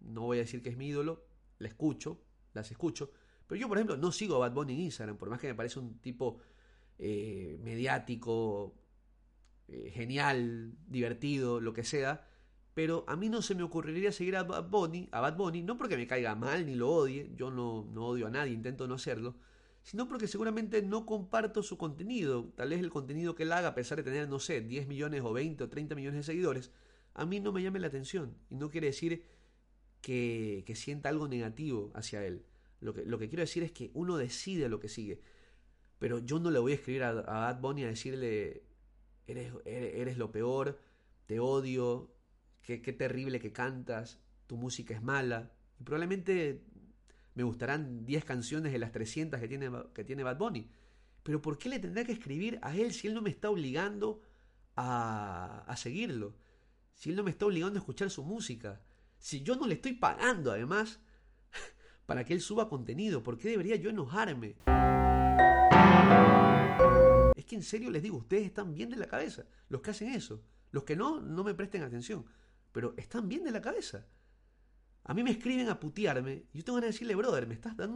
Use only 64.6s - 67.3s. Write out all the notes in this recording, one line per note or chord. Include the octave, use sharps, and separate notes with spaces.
C2 C3 F#5
F4 C#5 E5 A#6
F#2 A#2 C#3 F3 G3 G4 A5 B5
F#2 A2 B4 F5
A#1 B2 C5 C#6